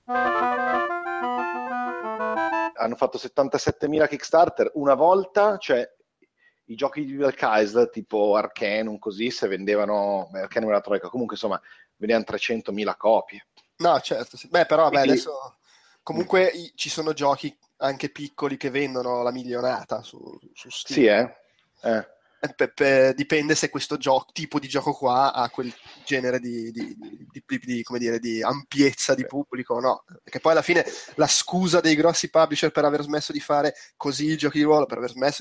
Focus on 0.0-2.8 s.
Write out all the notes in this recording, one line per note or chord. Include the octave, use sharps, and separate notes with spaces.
B3
C5
F4 D5
A4
B3 B4
D5
B3 C5
E5
F4 D5
F4 F5
F4 G5
B3 B5
F4 A5
B3
C5
B3 B4
F4
A3 A4
A3 B4
E4 G5
E4 A5